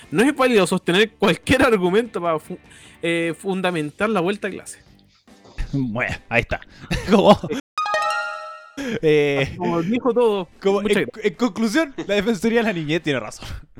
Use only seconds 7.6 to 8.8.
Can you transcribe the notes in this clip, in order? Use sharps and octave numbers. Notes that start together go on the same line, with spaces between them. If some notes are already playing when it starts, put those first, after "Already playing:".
D#6
G#5
D#5
E6
F6